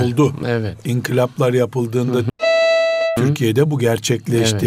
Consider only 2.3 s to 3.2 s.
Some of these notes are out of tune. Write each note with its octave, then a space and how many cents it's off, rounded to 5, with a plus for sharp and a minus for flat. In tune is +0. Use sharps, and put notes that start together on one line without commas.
E5 -5